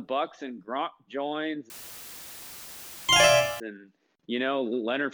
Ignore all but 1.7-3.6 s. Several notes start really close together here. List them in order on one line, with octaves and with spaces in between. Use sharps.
C6 F5 G#5 D5 E5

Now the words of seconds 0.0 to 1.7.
Bucks and Gronk joins,